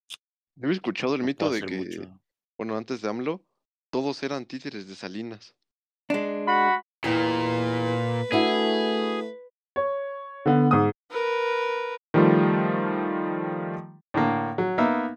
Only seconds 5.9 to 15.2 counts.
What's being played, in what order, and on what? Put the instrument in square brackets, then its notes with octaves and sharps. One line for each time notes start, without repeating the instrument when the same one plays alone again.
[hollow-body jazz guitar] G#3 D4
[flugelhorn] F#4 [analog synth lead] B5
[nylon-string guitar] E2 D#5 G5 [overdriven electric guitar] A#2 [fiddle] B4
[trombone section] A3 [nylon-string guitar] D4 E4 F#4 [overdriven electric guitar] G#4
[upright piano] C#5
D3 B3
G#2 D#6
[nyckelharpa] A#4 B4
[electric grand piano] D#3 F3 G3 A3 F4
[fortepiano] A2 D3 A#3
F#3
A#3 B3 D#4 E5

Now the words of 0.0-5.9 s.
Yo había escuchado el no mito de que, mucho. bueno, antes de AMLO, todos eran títeres de Salinas.